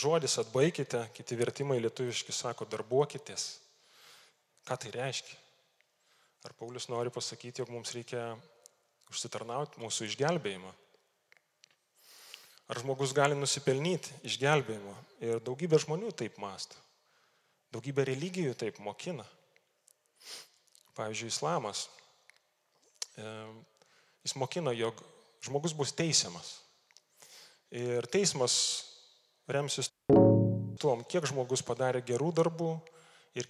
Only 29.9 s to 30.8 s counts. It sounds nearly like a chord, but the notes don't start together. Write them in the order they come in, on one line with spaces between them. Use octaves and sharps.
C#3 A2 F#3